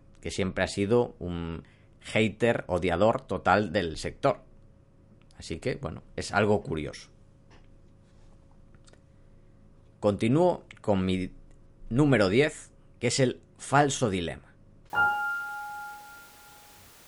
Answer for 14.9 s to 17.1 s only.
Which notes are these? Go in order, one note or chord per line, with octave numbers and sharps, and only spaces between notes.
G#5 F6